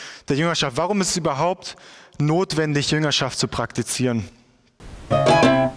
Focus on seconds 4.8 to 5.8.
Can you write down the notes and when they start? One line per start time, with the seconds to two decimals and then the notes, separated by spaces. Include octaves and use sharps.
5.10 C#3 D#5
5.26 D#3 E4 G#5
5.43 C3 C4 E4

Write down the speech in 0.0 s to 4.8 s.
der Jüngerschaft. Warum ist es überhaupt notwendig, Jüngerschaft zu praktizieren?